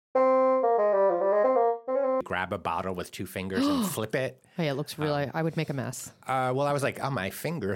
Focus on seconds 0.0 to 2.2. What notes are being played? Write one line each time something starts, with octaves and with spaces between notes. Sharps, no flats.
C4
A#3
G#3
G3
F3
G3
G#3
C4
A#3
C4
C#4
C4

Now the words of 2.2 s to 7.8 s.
grab a bottle with two fingers and flip it. Oh, yeah, it looks really. I would make a mess. Uh, well, I was like, oh, my finger.